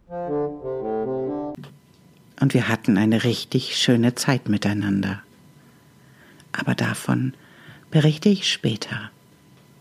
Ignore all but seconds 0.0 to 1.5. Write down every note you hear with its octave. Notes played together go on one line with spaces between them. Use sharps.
F3
D3
C3
A2
C3
D3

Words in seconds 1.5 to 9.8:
Und wir hatten eine richtig schöne Zeit miteinander. Aber davon berichte ich später.